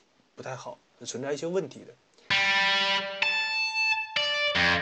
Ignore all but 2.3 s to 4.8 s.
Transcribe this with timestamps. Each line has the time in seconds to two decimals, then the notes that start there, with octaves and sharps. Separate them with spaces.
2.31 G3
3.23 A5
4.17 D5
4.56 F2